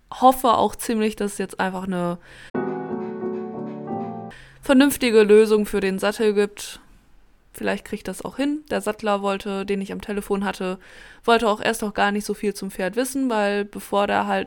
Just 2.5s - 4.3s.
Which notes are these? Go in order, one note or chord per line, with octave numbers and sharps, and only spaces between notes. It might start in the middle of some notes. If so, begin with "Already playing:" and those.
C3 E3 G#3 F#4
B2 F#3 A3
B2 F#3 A3 F#4
D3 F#3 A3
A#2 F3 A3 G4